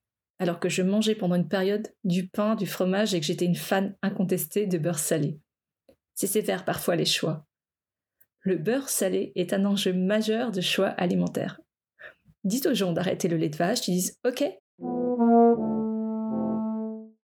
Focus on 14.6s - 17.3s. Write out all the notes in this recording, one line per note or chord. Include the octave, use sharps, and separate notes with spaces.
A2 F3 B3
A#3
D#2 D3 F3 A3
F2 C3 E3